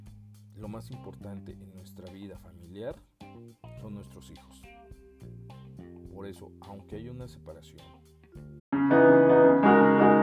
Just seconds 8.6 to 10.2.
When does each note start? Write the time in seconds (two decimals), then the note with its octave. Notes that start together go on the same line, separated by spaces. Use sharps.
8.72 C#3
8.90 E3 B3 D#4
9.09 C#3
9.26 E3 B3 D#4
9.44 C#3
9.63 G#3 D#4 F#4 A#4
9.81 C#3
9.98 G#3 D#4 F#4 A#4